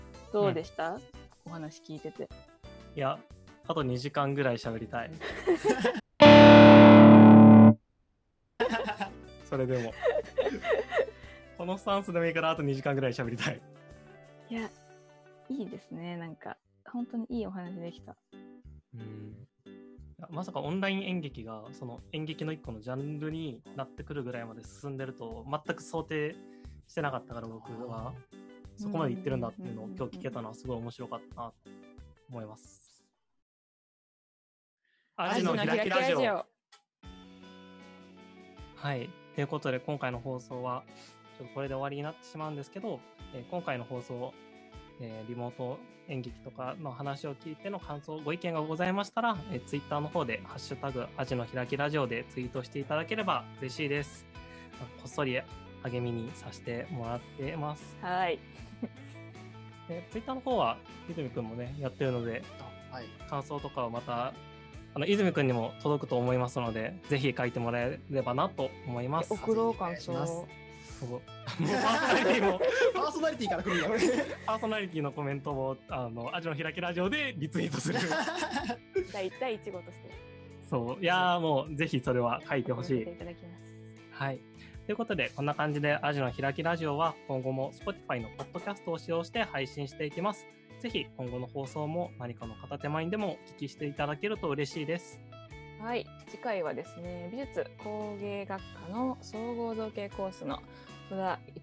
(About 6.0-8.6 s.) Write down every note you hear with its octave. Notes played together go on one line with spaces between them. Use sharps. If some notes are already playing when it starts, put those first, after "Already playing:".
A2 D4